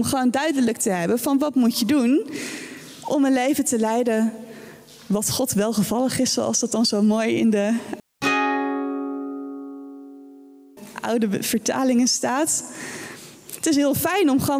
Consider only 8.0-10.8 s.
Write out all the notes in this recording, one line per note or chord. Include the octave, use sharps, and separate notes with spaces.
C#4 F#4 G#4 D#5